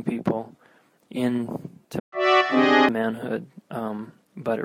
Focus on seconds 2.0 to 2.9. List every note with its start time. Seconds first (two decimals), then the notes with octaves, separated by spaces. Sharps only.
2.15 F#4 D5 E5
2.51 C4 D4 G4 G#4 D#5